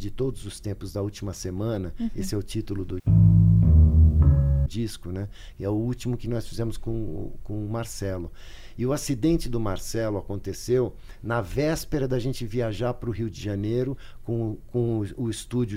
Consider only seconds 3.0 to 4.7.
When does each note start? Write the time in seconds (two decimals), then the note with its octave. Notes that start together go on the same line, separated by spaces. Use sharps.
3.07 G#1 G#2 E3
3.62 E1 D#2 D#3
4.19 C#2 C#3 G#3 C#4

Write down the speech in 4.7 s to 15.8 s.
disco né? E é o último que nós fizemos com, com o Marcelo. E o acidente do Marcelo aconteceu na véspera da gente viajar para o Rio de Janeiro com, com o, o estúdio